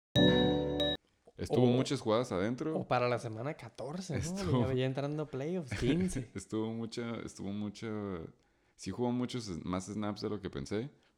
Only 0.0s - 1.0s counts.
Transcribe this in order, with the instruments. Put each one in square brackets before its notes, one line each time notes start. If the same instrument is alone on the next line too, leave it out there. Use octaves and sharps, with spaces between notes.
[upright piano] D2 D3 F#3 B3 D4 [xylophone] D5
[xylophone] D5